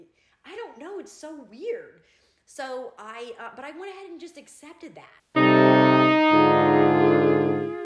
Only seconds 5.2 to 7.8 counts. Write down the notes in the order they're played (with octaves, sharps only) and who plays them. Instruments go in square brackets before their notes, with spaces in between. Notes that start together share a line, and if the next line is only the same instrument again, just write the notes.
[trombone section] C3 [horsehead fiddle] G3 A4 [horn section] D#4
[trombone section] G#2 D3 [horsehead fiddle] F4 G#4